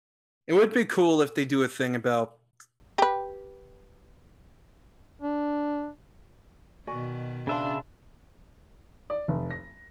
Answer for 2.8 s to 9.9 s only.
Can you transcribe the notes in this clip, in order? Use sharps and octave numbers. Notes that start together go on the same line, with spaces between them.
G4 B4
D4
B2 D#3 F#4 D5 G#5
C#3 D4 B4 D5 E5 F5 C6
D5
F1
A#6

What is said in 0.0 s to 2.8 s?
It would be cool if they do a thing about